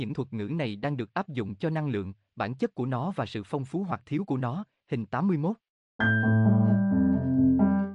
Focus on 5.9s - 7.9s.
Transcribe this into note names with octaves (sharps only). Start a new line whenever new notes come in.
A2 G6
A2
G3
G3
F2
C3
F2
G3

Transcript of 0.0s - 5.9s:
những thuật ngữ này đang được áp dụng cho năng lượng, bản chất của nó và sự phong phú hoặc thiếu của nó, hình 81.